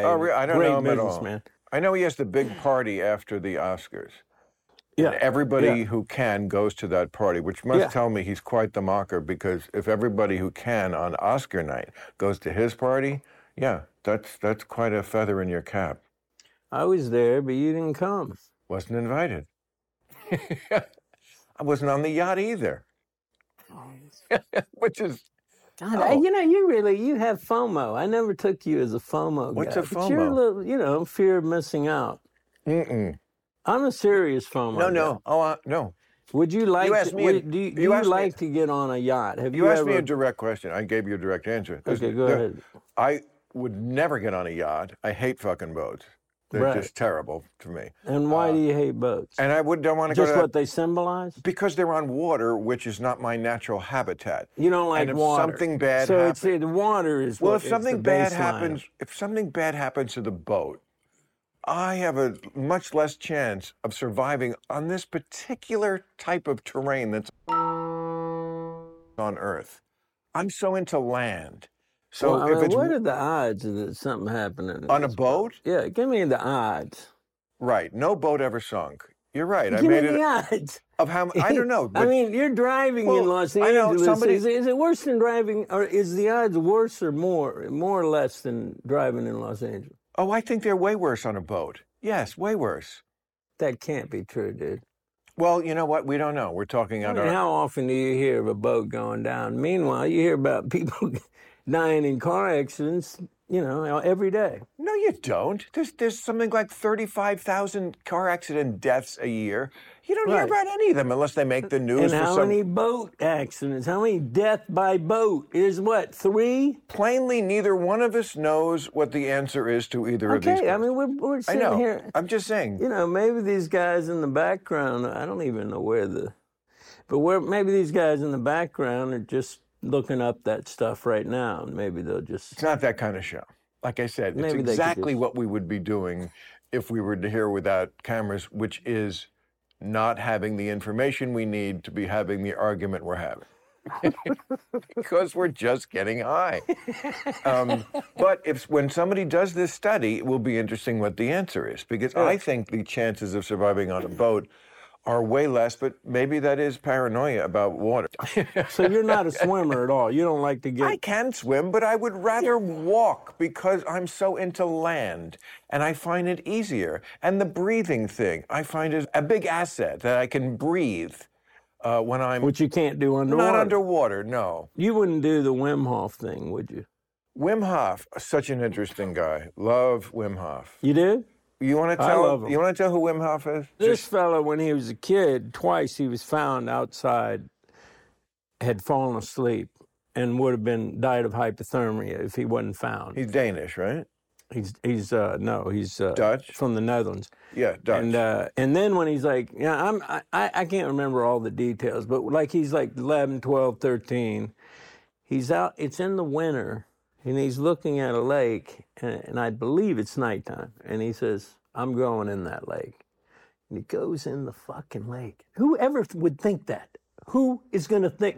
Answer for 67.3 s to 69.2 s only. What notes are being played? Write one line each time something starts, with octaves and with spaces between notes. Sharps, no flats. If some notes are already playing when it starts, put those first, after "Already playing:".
E3 A#5 E6